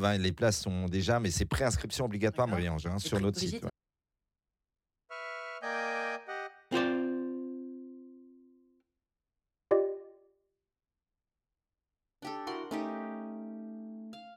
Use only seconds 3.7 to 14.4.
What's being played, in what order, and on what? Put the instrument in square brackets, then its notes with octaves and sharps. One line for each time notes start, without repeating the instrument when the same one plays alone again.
[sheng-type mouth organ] B4 E5 C#6 F6
A#3 D5 D#5 G5 G#5 G6
G4 D#5 F#5
[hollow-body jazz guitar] C4 F4 C5 D5
[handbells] F4 G4 D5 D#5
[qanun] D4 G4 A4
[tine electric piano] E4 F#4 [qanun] A#4 F#5 C6
[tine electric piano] A3 [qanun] C#4 D#4 G4
[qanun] F5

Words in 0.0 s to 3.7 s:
Hein, les places sont déjà, mais c'est préinscription obligatoire, Marie-Ange, hein, sur notre site.